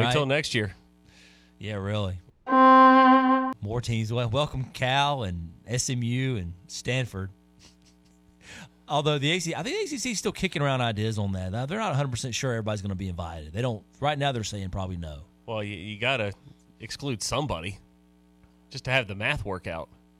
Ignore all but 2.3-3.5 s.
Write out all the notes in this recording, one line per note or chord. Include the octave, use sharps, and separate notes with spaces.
C4